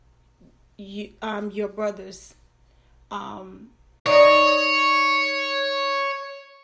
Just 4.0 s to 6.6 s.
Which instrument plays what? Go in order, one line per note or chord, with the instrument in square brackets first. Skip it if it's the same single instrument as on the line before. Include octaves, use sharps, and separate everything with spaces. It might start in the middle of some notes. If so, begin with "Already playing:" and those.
[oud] D#4 D5 [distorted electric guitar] C#5